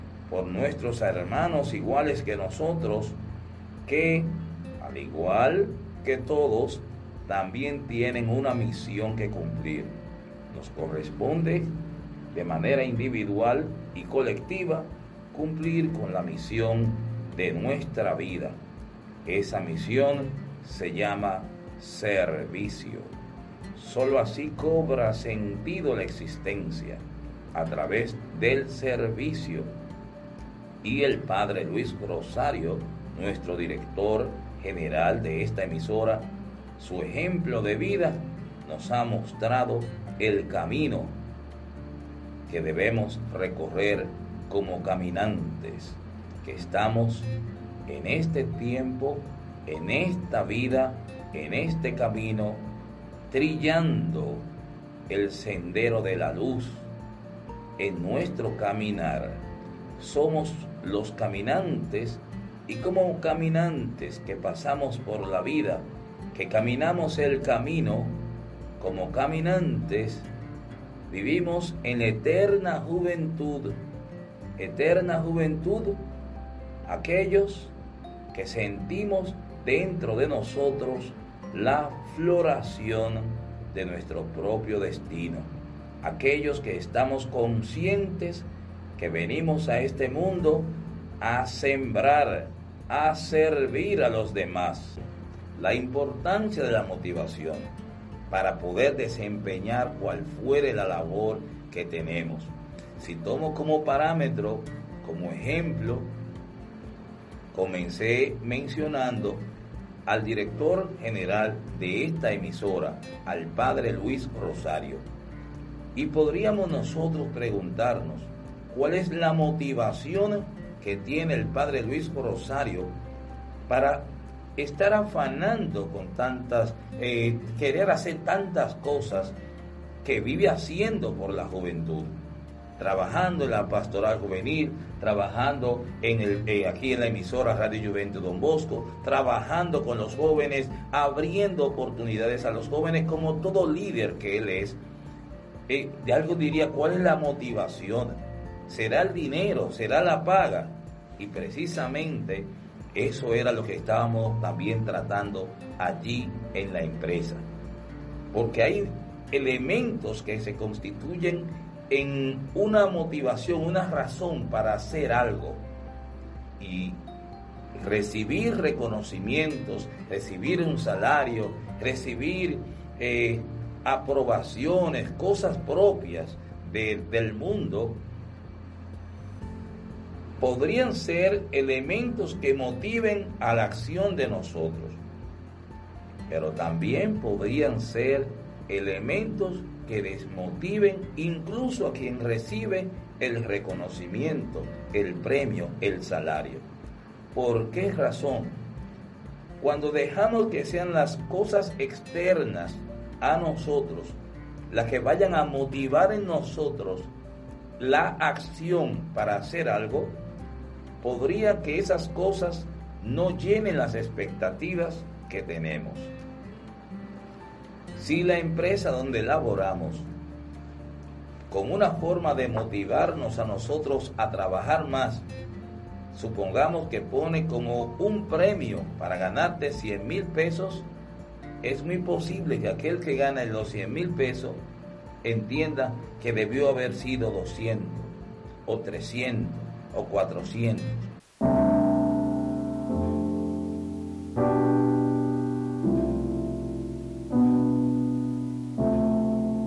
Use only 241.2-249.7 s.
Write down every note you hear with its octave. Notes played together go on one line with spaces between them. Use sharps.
D2 C3 G3 D4
F2 D3 A3 C4 G4
B2 B3 D4 G4 D5
C2 C3 F3 A3 E4
B2 B3 D4
D2 C3 F3 A3